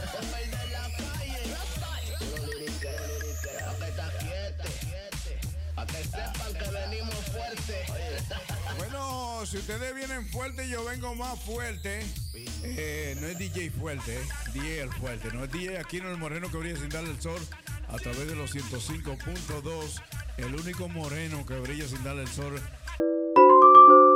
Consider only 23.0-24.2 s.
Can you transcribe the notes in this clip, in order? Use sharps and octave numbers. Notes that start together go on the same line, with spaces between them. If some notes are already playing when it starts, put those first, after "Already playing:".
Already playing: E4 B4 D5
D4 F#4 C5 B5
C6
D6
D6
D4 F#4 C5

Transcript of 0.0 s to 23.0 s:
el de la calle, sepan que venimos fuerte. Bueno, si ustedes vienen fuerte, yo vengo más fuerte. Eh, no es DJ fuerte, eh, DJ fuerte. No es DJ aquí en el Moreno que brilla sin darle el sol a través de los 105.2. El único moreno que brilla sin darle el sol